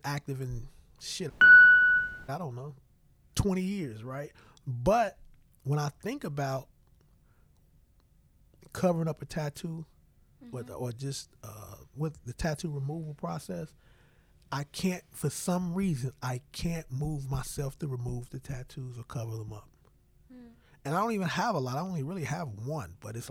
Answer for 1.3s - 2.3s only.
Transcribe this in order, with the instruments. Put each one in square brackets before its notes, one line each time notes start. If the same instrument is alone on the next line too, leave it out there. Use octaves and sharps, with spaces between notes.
[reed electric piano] F#6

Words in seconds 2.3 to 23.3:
I don't know, twenty years, right? But when I think about covering up a tattoo, with, or just uh, with the tattoo removal process, I can't, for some reason, I can't move myself to remove the tattoos or cover them up. And I don't even have a lot. I only really have one, but it's